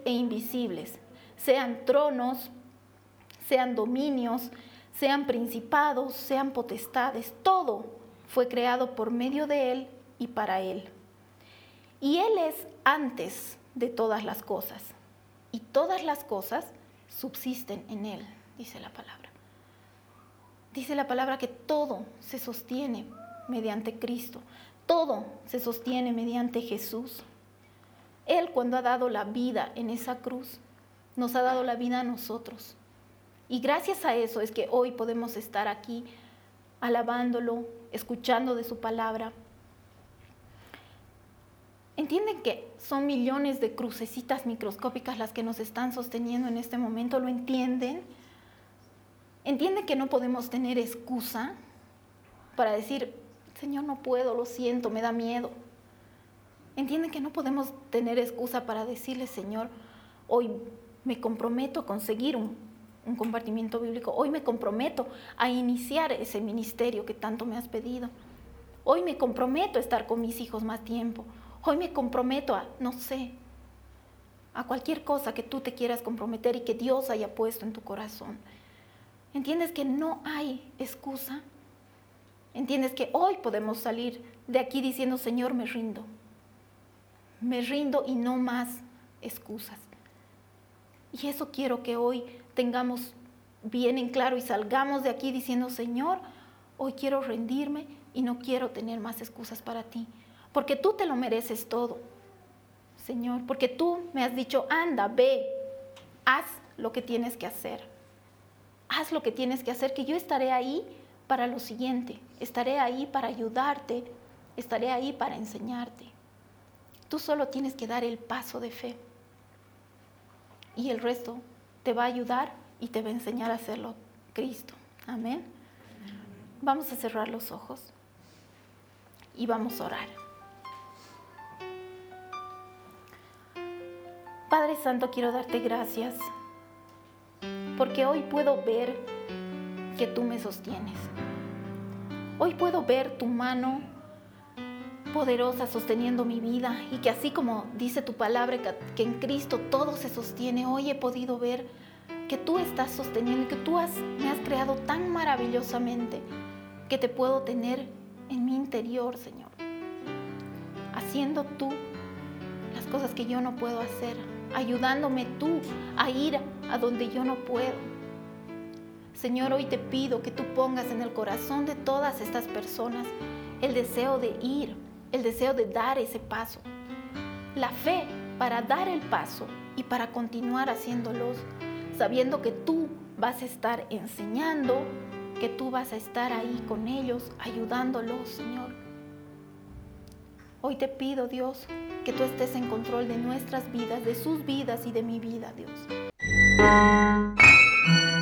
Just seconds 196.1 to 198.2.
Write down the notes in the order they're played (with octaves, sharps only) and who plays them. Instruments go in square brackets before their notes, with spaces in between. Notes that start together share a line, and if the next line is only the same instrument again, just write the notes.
[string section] G1 B6
[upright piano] G#3
[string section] E6 [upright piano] C#7 D#7
[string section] E3 F#6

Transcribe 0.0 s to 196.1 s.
e invisibles, sean tronos, sean dominios, sean principados, sean potestades, todo fue creado por medio de Él y para Él. Y Él es antes de todas las cosas. Y todas las cosas subsisten en Él, dice la palabra. Dice la palabra que todo se sostiene mediante Cristo. Todo se sostiene mediante Jesús. Él cuando ha dado la vida en esa cruz, nos ha dado la vida a nosotros. Y gracias a eso es que hoy podemos estar aquí alabándolo, escuchando de su palabra, ¿Entienden que son millones de crucecitas microscópicas las que nos están sosteniendo en este momento? ¿Lo entienden? ¿Entienden que no podemos tener excusa para decir, Señor, no puedo, lo siento, me da miedo? ¿Entienden que no podemos tener excusa para decirle, Señor, hoy me comprometo a conseguir un, un compartimiento bíblico, hoy me comprometo a iniciar ese ministerio que tanto me has pedido, hoy me comprometo a estar con mis hijos más tiempo, Hoy me comprometo a, no sé, a cualquier cosa que tú te quieras comprometer y que Dios haya puesto en tu corazón. ¿Entiendes que no hay excusa? ¿Entiendes que hoy podemos salir de aquí diciendo, Señor, me rindo? Me rindo y no más excusas. Y eso quiero que hoy tengamos bien en claro y salgamos de aquí diciendo, Señor, hoy quiero rendirme y no quiero tener más excusas para ti porque tú te lo mereces todo. Señor, porque tú me has dicho, anda, ve, haz lo que tienes que hacer. Haz lo que tienes que hacer, que yo estaré ahí para lo siguiente. Estaré ahí para ayudarte, estaré ahí para enseñarte. Tú solo tienes que dar el paso de fe. Y el resto te va a ayudar y te va a enseñar a hacerlo Cristo. Amén. Vamos a cerrar los ojos y vamos a orar. Padre Santo, quiero darte gracias porque hoy puedo ver que tú me sostienes. Hoy puedo ver tu mano poderosa sosteniendo mi vida y que así como dice tu palabra que en Cristo todo se sostiene, hoy he podido ver que tú estás sosteniendo y que tú me has creado tan maravillosamente que te puedo tener en mi interior, Señor. Haciendo tú las cosas que yo no puedo hacer, ayudándome tú a ir a donde yo no puedo. Señor, hoy te pido que tú pongas en el corazón de todas estas personas el deseo de ir, el deseo de dar ese paso, la fe para dar el paso y para continuar haciéndolos, sabiendo que tú vas a estar enseñando, que tú vas a estar ahí con ellos, ayudándolos, Señor. Hoy te pido, Dios, que tú estés en control de nuestras vidas, de sus vidas y de mi vida, Dios.